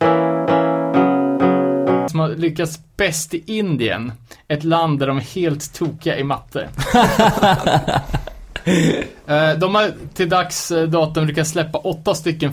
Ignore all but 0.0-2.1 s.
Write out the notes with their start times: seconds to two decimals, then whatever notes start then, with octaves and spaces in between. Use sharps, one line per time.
0.01 E3 A#3 C#4 E4
0.48 E3 A#3 C#4 E4
0.94 C#3 F#3 B3
1.40 C#3 F#3 B3
1.87 B2 F#3 C#4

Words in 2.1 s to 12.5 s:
som har lyckats bäst i Indien. Ett land där de är helt tokiga i matte. Eh, de har till dags eh, datum lyckats släppa åtta stycken